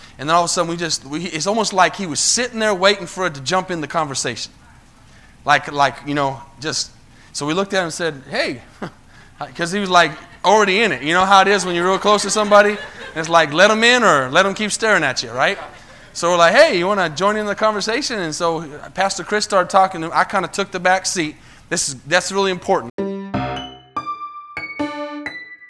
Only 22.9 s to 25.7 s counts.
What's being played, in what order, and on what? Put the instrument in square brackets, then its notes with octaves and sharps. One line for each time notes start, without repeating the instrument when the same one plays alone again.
[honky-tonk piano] G3
C2
F#7
D6
C#7
D4
B6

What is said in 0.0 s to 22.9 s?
And then all of a sudden, we just, we, it's almost like he was sitting there waiting for it to jump in the conversation. Like, like you know, just, so we looked at him and said, hey, because he was like already in it. You know how it is when you're real close to somebody? it's like, let him in or let him keep staring at you, right? So we're like, hey, you want to join in the conversation? And so uh, Pastor Chris started talking. I kind of took the back seat. This is, that's really important.